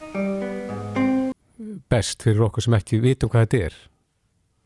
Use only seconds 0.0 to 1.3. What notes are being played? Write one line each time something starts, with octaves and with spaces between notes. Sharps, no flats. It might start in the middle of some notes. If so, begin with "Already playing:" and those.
Already playing: D#4
G3
B3
G#2
C4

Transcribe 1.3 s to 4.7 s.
best fyrir okkur sem ekki vitum hvað þetta er?